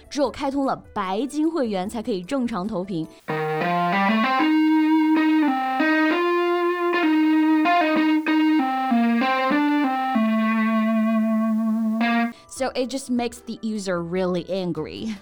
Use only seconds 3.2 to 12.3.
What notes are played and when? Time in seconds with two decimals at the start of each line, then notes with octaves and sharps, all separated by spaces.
3.30 D#3
3.61 F3
3.92 G3
4.09 A3
4.23 C4
4.39 D#4
5.17 D#4
5.42 D4
5.48 C4
5.80 D#4
6.11 F4
6.94 F4
7.03 D#4
7.65 F4
7.81 D#4
7.97 D#4
8.28 D#4
8.59 C4
8.91 A#3
9.21 C4
9.52 D4
9.84 C4
10.15 A3
12.01 A#3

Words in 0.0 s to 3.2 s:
只有开通了白金会员才可以正常投屏。